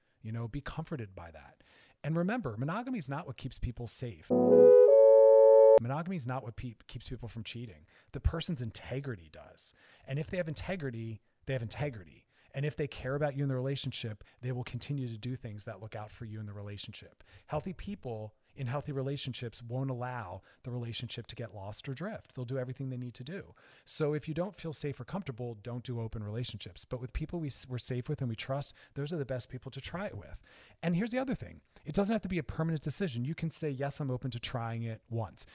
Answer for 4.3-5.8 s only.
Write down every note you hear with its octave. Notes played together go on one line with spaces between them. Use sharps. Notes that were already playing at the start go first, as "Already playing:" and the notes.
Already playing: A2 F#3 B3
G#4 B4
A4 C#5